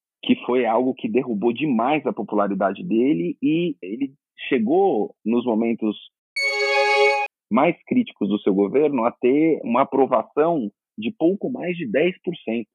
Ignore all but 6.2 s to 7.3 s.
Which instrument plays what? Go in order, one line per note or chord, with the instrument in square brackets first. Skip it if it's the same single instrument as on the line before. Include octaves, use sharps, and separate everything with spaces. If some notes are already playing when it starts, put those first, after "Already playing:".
[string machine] G#4 C#5 [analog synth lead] C#7
[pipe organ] G#5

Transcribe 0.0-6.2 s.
que foi algo que derrubou demais a popularidade dele e ele chegou nos momentos